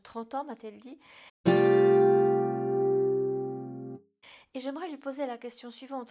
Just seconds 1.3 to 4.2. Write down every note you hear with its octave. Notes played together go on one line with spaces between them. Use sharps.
C3 G3 A3 F4 G4